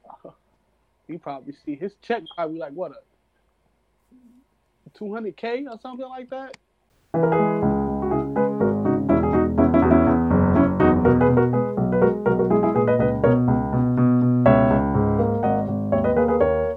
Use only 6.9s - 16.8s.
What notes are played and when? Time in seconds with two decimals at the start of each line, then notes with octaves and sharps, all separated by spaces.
7.14 E3 B4
7.23 A#4
7.32 G#4 B4
7.39 G#3
7.62 C#2
7.87 G#3
8.02 F#4
8.11 C#3 E4 G#4
8.36 G#3 G#4 B4
8.60 G#1 F#4 A#4
8.85 C#3 D#4 F#4
9.09 E1 C#4 E4
9.23 G#4
9.33 E1 D#4 F#4
9.58 E2 C#4 E4
9.74 C#4 E4
9.82 E2 F#4
9.91 C#4 E4
10.07 E2
10.31 F#1
10.55 F#1 C#4 E4
10.80 E2 D#4 F#4
11.05 B2 F#4 A#4
11.21 G#4 B4
11.28 B2
11.37 F#4 A#4
11.53 G#3 G#4 B4
11.77 B1
11.92 B4
12.02 G#3 F#4 A#4
12.26 B1 F#4 A#4
12.39 F#4 A#4
12.50 G#3 E4 G#4
12.63 E4 G#4
12.75 A#2 G#4 B4
12.87 B4 D#5
12.99 C#2 B4 D#5
13.24 B2 A#4 C#5
13.48 C#2
13.73 B2
13.97 B2
14.22 B2
14.46 C#2 C#5 E5
14.70 C#2
14.94 G#2
15.19 A#3
15.43 G#1 D#5 F#5
15.68 G#1
15.92 D#2 C#5 E5
16.04 B4 D#5
16.17 A#3 G#4 B4
16.28 G#4 B4
16.41 D#2 A#4 C#5